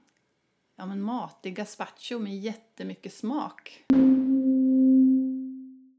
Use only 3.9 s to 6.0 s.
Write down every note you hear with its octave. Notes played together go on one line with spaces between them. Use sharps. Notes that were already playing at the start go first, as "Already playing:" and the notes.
Already playing: C4
C4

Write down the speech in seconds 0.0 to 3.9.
ja, men matig gazpacho med jättemycket smak.